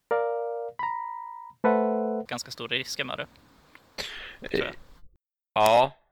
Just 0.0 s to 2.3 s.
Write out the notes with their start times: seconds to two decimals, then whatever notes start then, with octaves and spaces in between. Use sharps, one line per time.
0.11 A#4 D5 F5
0.79 A#5 B5
1.64 A3 A4 B4 C5 E5 F#5